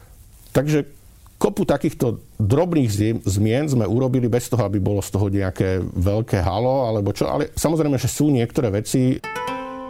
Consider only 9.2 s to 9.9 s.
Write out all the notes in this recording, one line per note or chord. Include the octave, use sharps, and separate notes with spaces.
A4
B4
C4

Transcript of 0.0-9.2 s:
Takže kopu takýchto drobných zmien sme urobili bez toho, aby bolo z toho nejaké veľké halo, alebo čo. Ale samozrejme, že sú niektoré veci,